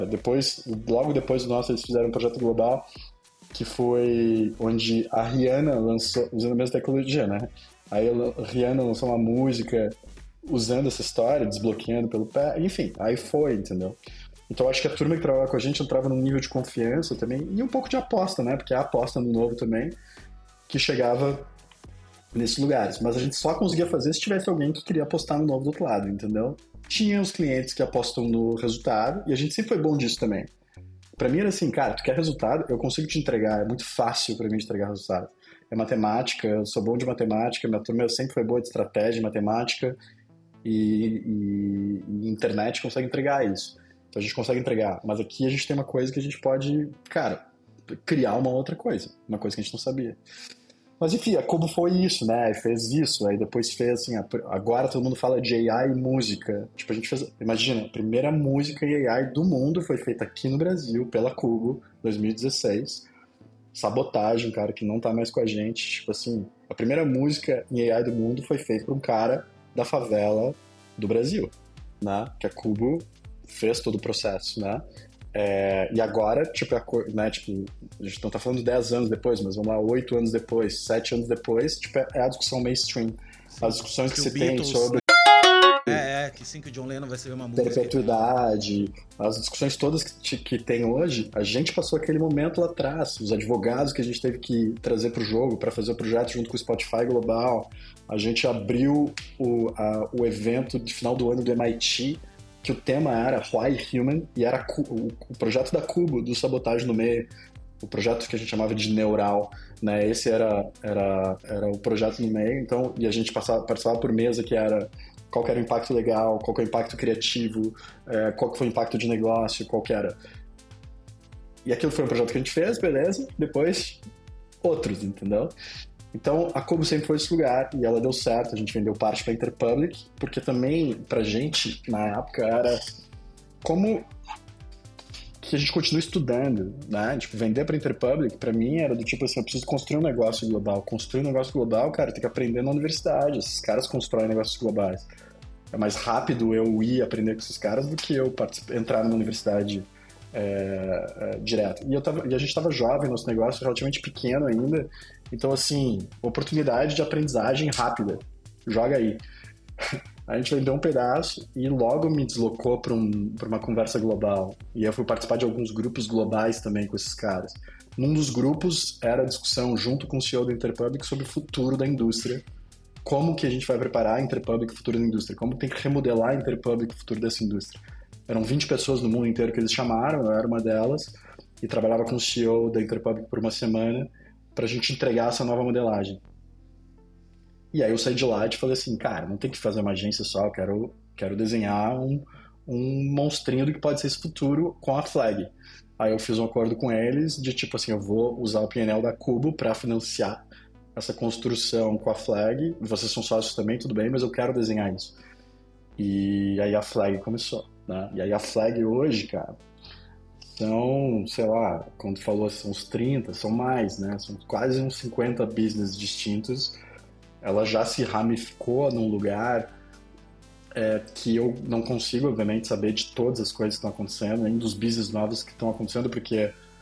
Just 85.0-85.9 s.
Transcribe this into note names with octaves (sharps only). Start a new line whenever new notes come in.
F5
G#4
F#4
C#4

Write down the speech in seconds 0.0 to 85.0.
Depois, logo depois do nosso, eles fizeram um projeto global que foi onde a Rihanna lançou, usando a mesma tecnologia, né? Aí a Rihanna lançou uma música usando essa história, desbloqueando pelo pé, enfim, aí foi, entendeu? Então acho que a turma que trabalhava com a gente entrava num nível de confiança também e um pouco de aposta, né? Porque a aposta no novo também que chegava nesses lugares. Mas a gente só conseguia fazer se tivesse alguém que queria apostar no novo do outro lado, entendeu? Tinha os clientes que apostam no resultado e a gente sempre foi bom disso também. Para mim era assim, cara, tu quer resultado, eu consigo te entregar, é muito fácil para mim entregar resultado. É matemática, eu sou bom de matemática, minha turma sempre foi boa de estratégia, matemática, e, e, e internet consegue entregar isso. Então a gente consegue entregar. Mas aqui a gente tem uma coisa que a gente pode, cara, criar uma outra coisa. Uma coisa que a gente não sabia. Mas enfim, a Cubo foi isso, né? Fez isso, aí depois fez assim, agora todo mundo fala de AI e música. Tipo, a gente fez, imagina, a primeira música AI do mundo foi feita aqui no Brasil, pela Cubo, 2016. Sabotagem, cara que não tá mais com a gente. Tipo assim, a primeira música em AI do mundo foi feita por um cara da favela do Brasil, né? Que a Cubo fez todo o processo, né? É, e agora, tipo, a, né, tipo, a gente não tá falando 10 anos depois, mas vamos lá, 8 anos depois, 7 anos depois, tipo, é a discussão mainstream. As discussões que, que se Beatles, tem sobre.